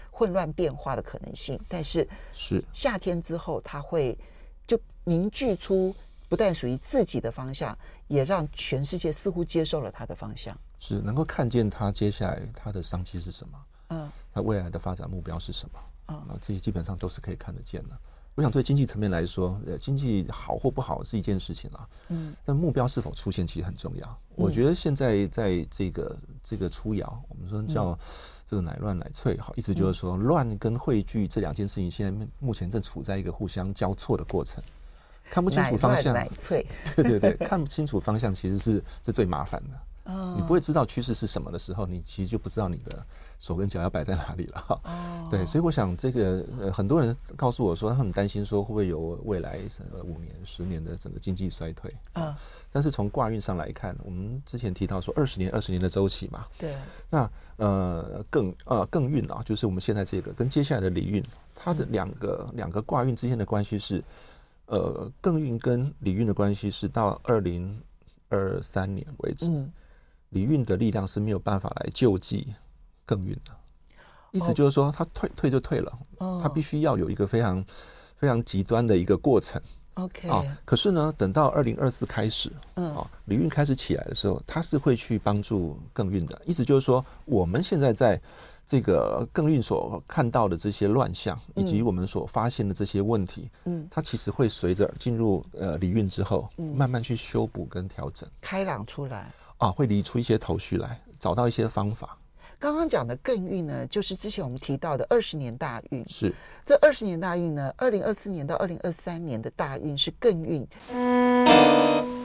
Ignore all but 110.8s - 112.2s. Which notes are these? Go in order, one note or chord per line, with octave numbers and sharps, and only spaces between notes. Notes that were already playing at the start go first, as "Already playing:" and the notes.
B3
D3 A#3 D#4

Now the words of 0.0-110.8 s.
混乱变化的可能性，但是是。夏天之后，它会就凝聚出不但属于自己的方向，也让全世界似乎接受了它的方向，是能够看见它接下来它的商机是什么，嗯，它未来的发展目标是什么，啊，那这些基本上都是可以看得见的。我想对经济层面来说，呃，经济好或不好是一件事情啦。嗯，但目标是否出现其实很重要。嗯、我觉得现在在这个这个出窑，我们说叫这个乃乱乃萃，好，意思就是说乱跟汇聚这两件事情，现在目前正处在一个互相交错的过程，看不清楚方向。对对对，看不清楚方向其实是是最麻烦的。你不会知道趋势是什么的时候，你其实就不知道你的手跟脚要摆在哪里了哈。哦，对，所以我想这个呃，很多人告诉我说，他们担心说会不会有未来五年、十年的整个经济衰退啊。但是从卦运上来看，我们之前提到说二十年、二十年的周期嘛。对。那呃，更呃更运啊，就是我们现在这个跟接下来的离运，它的两个两个卦运之间的关系是，呃，更运跟离运的关系是到二零二三年为止。嗯。离运的力量是没有办法来救济更运的，意思就是说，他退退就退了，他必须要有一个非常非常极端的一个过程。OK 啊，可是呢，等到二零二四开始，嗯，啊，离运开始起来的时候，他是会去帮助更运的。意思就是说，我们现在在这个更运所看到的这些乱象，以及我们所发现的这些问题，嗯，它其实会随着进入呃离运之后，慢慢去修补跟调整，开朗出来。啊，会理出一些头绪来，找到一些方法。刚刚讲的艮运呢，就是之前我们提到的二十年大运。是这二十年大运呢，二零二四年到二零二三年的大运是艮运，